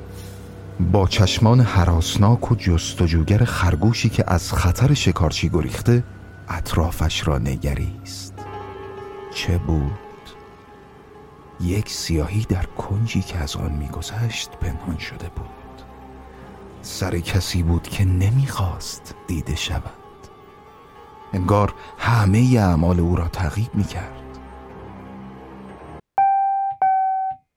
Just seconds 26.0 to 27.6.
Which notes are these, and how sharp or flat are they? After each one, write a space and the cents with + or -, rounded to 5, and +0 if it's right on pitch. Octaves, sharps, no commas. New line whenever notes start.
G5 +0
G5 -45